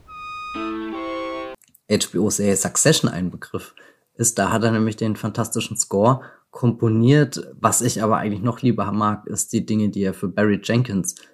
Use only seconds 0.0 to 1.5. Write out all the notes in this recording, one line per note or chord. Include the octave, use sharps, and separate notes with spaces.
D#6
A3 E4
G4 C5 C#6